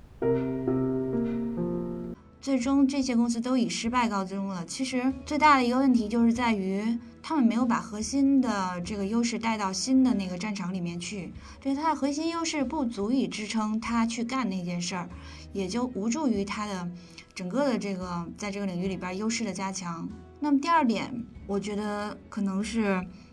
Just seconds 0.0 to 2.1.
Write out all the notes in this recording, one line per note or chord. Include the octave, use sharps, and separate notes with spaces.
C3 A#4
C3
A#3
F3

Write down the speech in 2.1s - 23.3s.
最终这些公司都以失败告终了。其实最大的一个问题就是在于他们没有把核心的这个优势带到新的那个战场里面去，就是它的核心优势不足以支撑他去干那件事儿，也就无助于他的整个的这个在这个领域里边优势的加强。那么第二点，我觉得可能是，